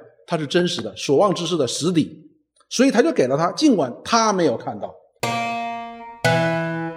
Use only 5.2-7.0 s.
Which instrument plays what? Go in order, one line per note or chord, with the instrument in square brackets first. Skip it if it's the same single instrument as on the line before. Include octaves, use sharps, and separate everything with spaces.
[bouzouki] A#3
E3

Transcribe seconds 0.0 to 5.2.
它是真实的所望之事的实底。所以他就给了他，尽管他没有看到，